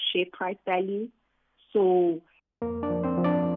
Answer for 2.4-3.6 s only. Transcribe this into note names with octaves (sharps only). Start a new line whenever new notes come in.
F2 A#3 A#4
D4 D5
F3
C4 C5
F3
D4 D5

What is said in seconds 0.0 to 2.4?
share price value. So